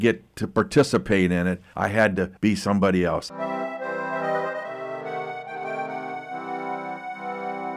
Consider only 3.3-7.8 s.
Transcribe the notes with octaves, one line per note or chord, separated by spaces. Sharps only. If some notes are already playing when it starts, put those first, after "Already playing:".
Already playing: E3 G3 C4
E5
E3 G3 C4 C5
E5
D#5
B4
C5
D#5
C3 D#3 A3 E5
F#5
C3 D#3 A3 G5
F#5
G5
F#5
E3 G3 C4
E3 G3 C4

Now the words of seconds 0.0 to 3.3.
get to participate in it. I had to be somebody else.